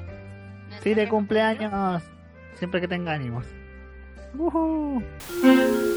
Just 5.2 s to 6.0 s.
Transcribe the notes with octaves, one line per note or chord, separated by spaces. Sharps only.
F4
A#3 C4
G#4
F4